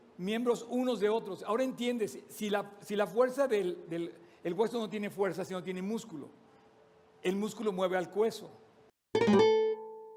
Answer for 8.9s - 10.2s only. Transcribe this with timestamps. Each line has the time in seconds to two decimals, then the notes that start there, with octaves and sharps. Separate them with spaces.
9.15 A4
9.21 A#4
9.27 G#3
9.33 G3
9.39 A4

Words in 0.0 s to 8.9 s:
miembros unos de otros. Ahora entiendes, si la, si la fuerza del, del el hueso no tiene fuerza, sino tiene músculo. El músculo mueve al hueso.